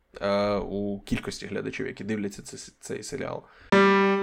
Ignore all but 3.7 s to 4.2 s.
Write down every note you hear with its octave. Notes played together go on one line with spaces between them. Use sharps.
G3